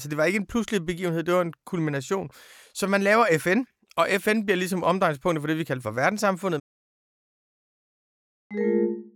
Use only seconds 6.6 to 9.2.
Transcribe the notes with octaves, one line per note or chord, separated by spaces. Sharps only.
G#3 A3 F4 G#4 A#4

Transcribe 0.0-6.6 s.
Så det var ikke en pludselig begivenhed, det var en kulmination. Så man laver FN, og FN bliver ligesom omdrejningspunktet for det, vi kalder for verdenssamfundet.